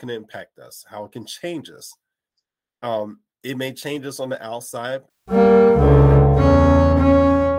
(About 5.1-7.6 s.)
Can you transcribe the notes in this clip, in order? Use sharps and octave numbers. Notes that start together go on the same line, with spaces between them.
G3 A#3
C#2 D3
E2 C#4
C#4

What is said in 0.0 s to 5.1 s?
can impact us, how it can change us. Um, it may change us on the outside